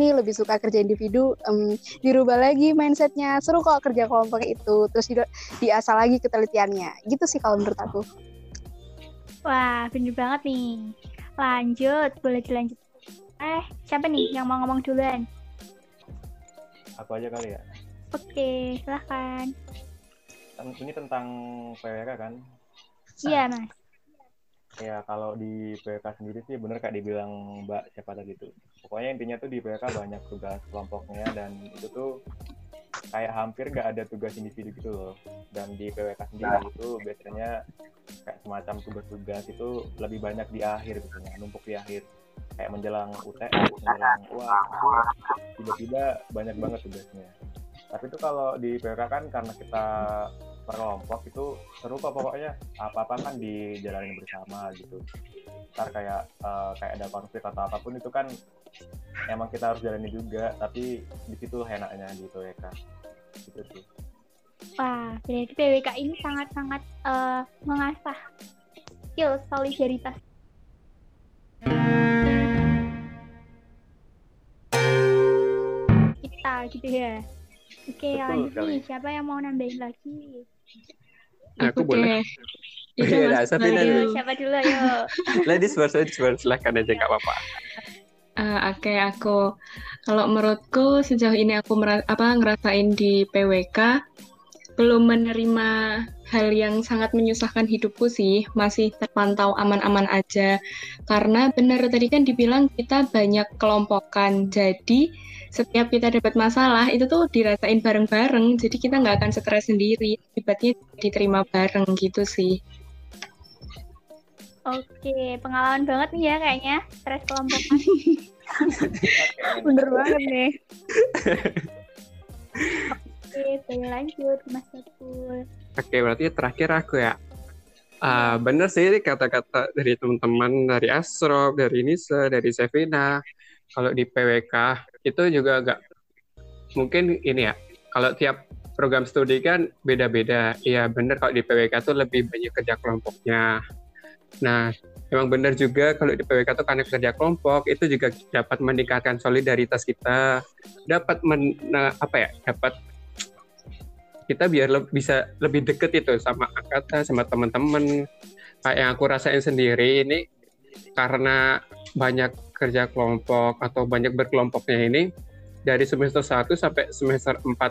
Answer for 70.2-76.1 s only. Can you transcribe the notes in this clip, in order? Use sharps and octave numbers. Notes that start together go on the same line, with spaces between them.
C3 D#3 A#3
C2 C#4
G#1 D#2
C3 A#4 C5
A2 D#3 F#3